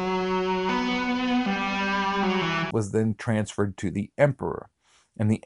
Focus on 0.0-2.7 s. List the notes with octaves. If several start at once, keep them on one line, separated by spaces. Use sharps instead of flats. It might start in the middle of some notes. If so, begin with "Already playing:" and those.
Already playing: F#3
B3
G3
F#3
E3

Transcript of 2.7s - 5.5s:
was then transferred to the emperor, and the